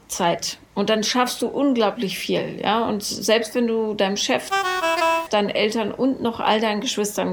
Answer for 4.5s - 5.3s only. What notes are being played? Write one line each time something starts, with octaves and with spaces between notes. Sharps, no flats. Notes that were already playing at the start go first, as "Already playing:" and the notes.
G4
F#4
E4
F4
E4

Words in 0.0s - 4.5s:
Zeit. Und dann schaffst du unglaublich viel, ja. Und selbst wenn du deinem Chef,